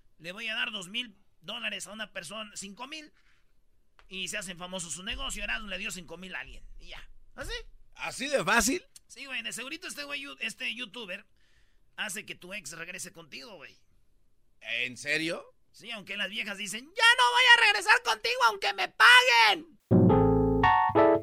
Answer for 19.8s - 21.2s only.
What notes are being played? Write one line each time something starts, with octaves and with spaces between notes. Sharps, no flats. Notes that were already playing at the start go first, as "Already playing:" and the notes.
G#2 B2 F3 F#3
A1 C4 G#4 A4
F#5 A5 A#5 C#6
E4 G#4 A4 D5 E5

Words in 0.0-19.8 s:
le voy a dar dos mil dólares a una persona, cinco mil. Y se hacen famosos su negocio. Erasmo le dio cinco mil a alguien. Y ya. ¿Así? ¿Así de fácil? Sí, güey. De segurito este güey, este youtuber, hace que tu ex regrese contigo, güey. ¿En serio? Sí, aunque las viejas dicen, ya no voy a regresar contigo aunque me paguen.